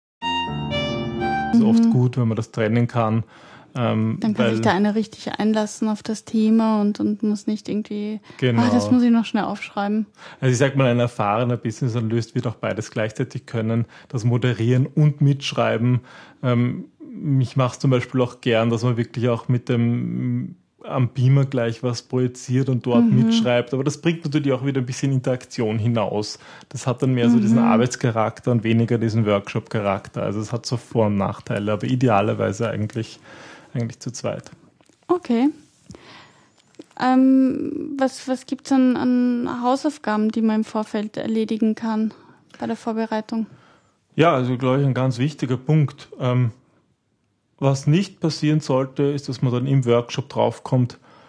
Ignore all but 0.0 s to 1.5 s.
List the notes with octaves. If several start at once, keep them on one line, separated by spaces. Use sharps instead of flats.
F2 F3 A#5
D2 D3
C3 D5
A#2
C3
F3
D2 D3 G5